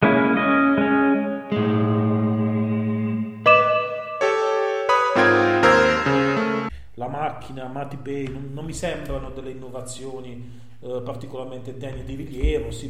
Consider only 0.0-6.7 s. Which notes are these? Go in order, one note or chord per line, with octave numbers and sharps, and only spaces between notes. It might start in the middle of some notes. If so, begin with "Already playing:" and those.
G#3 A#3 C#4 E4
C#4 D#5
G#3 C#4
A2 G#3
B4 D#5 D6 E7
G4 A4 C#5
B4 C#5 B5 D#6
G#2 C4 F4 A#4 G5 G#6
D#2 A#4 C5 E6 F6 G#6
C#3
A3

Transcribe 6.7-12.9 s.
la macchina, Matipay, non, non mi sembrano delle innovazioni eh, particolarmente degne di rilievo, sì,